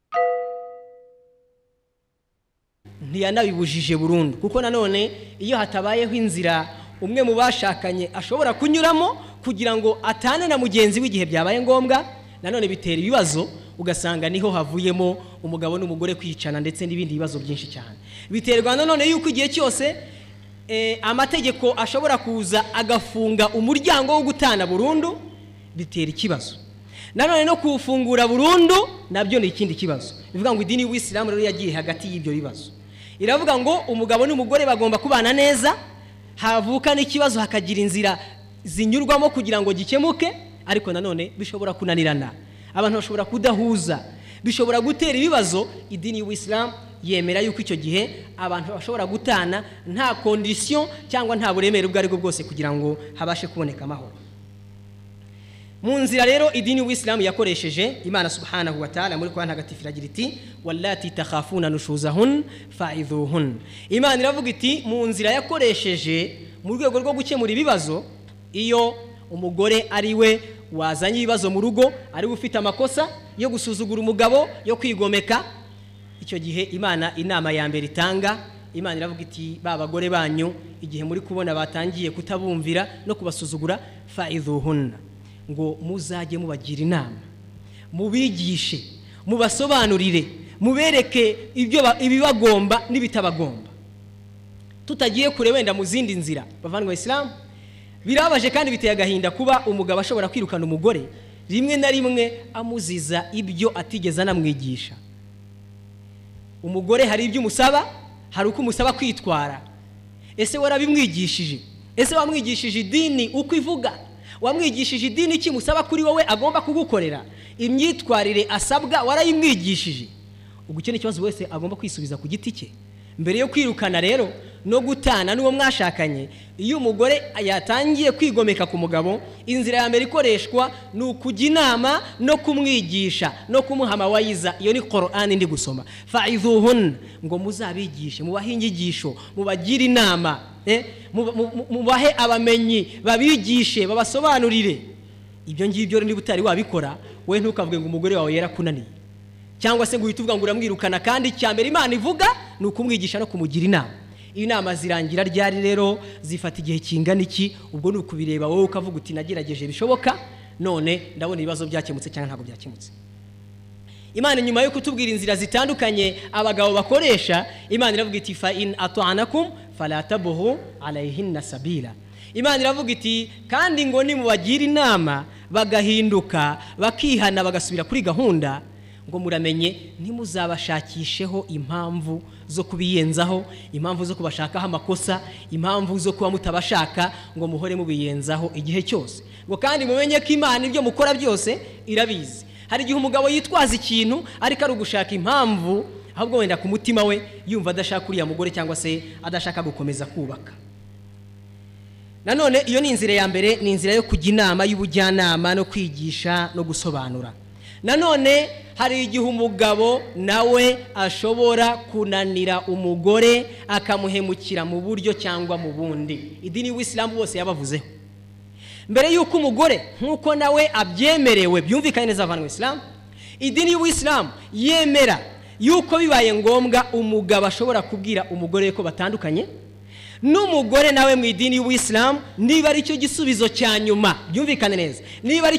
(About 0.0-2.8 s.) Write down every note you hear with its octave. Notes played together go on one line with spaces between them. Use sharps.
B4 F5 D#6